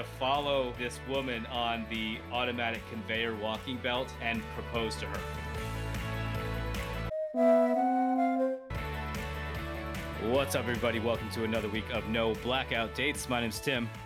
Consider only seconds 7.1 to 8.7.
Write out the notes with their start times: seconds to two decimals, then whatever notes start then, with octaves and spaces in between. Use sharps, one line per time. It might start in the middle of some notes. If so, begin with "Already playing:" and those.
Already playing: D#5
7.35 B3 E5
7.76 C4 F#5
8.17 F5
8.38 C5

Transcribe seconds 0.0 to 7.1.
follow this woman on the automatic conveyor walking belt and propose to her.